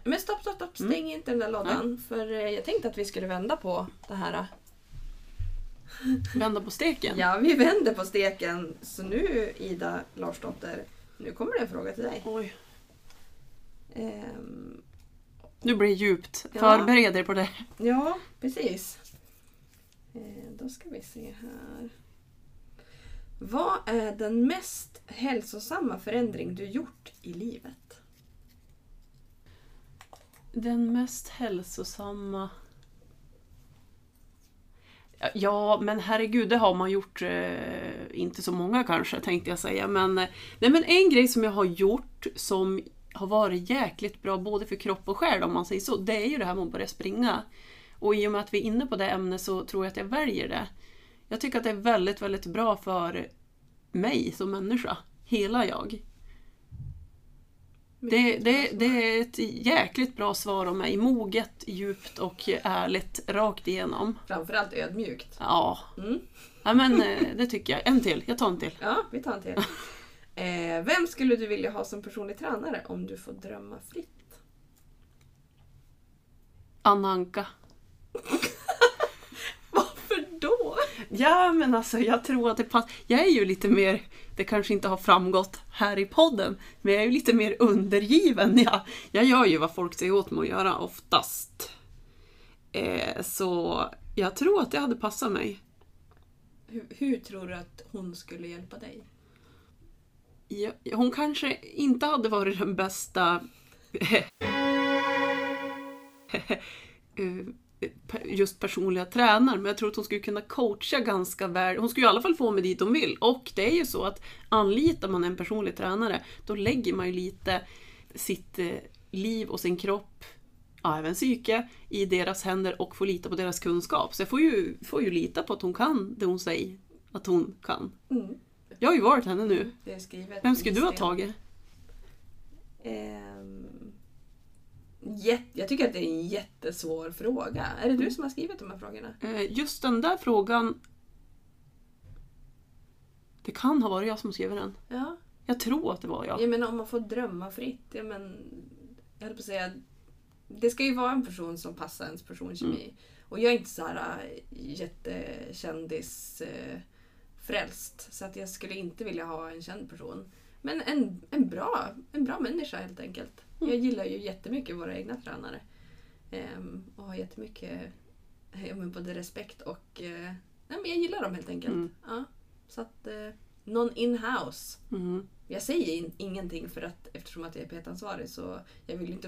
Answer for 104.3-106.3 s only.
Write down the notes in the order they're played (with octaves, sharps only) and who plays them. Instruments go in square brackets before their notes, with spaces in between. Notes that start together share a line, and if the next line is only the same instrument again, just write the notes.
[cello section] C#4 B4